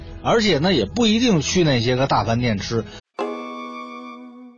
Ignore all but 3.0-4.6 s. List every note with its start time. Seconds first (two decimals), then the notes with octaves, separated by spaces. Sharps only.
3.19 B3 E4 G#4 C5 D#5 C#6 D6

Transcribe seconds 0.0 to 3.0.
而且呢，也不一定去那些个大饭店吃，